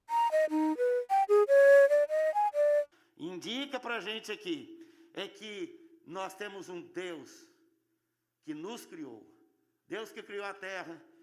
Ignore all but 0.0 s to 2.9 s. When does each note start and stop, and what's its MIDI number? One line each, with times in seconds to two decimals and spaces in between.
0.10 0.30 82
0.32 0.45 75
0.50 0.76 63
0.77 0.98 71
1.10 1.23 79
1.29 1.43 68
1.48 1.88 73
1.89 2.04 74
2.09 2.32 75
2.34 2.48 80
2.54 2.79 74